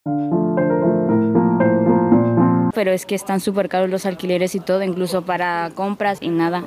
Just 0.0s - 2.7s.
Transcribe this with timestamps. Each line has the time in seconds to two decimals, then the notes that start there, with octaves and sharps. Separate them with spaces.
0.06 D3 F5
0.31 F3 A3
0.57 D3 C5
0.70 A#4
0.82 F3 A3 C5
1.09 A2 A#4
1.35 F3 A#3
1.60 A2 C5
1.86 F3 A#3
2.12 A#2
2.37 F3 C4